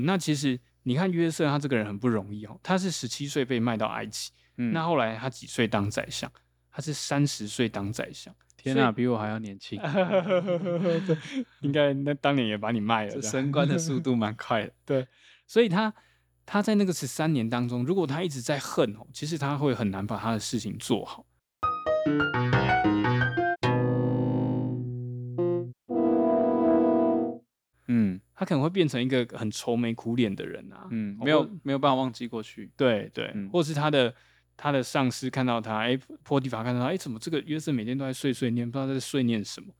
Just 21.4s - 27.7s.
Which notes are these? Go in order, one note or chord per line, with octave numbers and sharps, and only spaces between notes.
D#6
D#5
D3
F6
B2
C2
F#5
G#2
B2
G6
F4
G#1 B2
F3
G2 B2 A#3 B3 E4